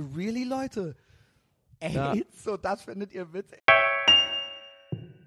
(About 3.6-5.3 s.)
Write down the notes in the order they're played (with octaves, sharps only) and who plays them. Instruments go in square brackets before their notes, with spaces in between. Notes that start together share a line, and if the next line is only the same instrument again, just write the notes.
[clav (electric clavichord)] C#5 E5 G5
[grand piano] F7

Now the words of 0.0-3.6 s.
really, Leute? AIDS, Ja. so das findet ihr witzig.